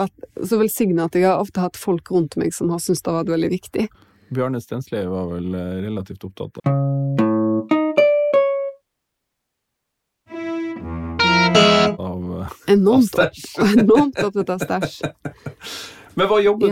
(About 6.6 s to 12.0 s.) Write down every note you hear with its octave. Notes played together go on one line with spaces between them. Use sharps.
C#3
A2
D#4
D5
C#5
E4
E2
F3 E4 A#4
E2 G#3 E5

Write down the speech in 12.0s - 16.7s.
av eh, Enormt, Av stæsj. enormt opptatt av stæsj. Men hva jobber